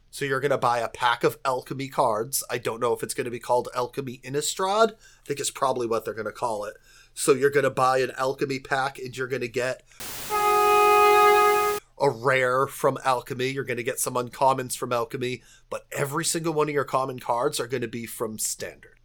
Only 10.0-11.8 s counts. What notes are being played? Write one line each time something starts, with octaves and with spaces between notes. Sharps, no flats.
F#4 G#4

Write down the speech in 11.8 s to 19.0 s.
a rare from alchemy. You're going to get some uncommons from alchemy, but every single one of your common cards are going to be from standard.